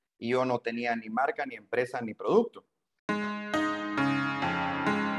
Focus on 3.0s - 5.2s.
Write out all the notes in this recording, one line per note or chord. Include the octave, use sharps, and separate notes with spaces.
G#3
D#4
C#3
F2
G#3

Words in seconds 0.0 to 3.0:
y yo no tenía ni marca, ni empresa, ni producto.